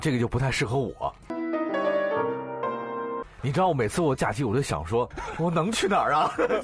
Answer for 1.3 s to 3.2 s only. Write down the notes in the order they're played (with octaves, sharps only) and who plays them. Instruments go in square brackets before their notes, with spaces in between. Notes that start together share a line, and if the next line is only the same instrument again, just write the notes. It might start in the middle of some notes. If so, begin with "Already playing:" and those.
Already playing: [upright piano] B3 E4 E5
D#4 D#5
G3 C#5
D4 D5
A4
C2 A#4
A#2 C5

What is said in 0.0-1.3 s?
这个就不太适合我。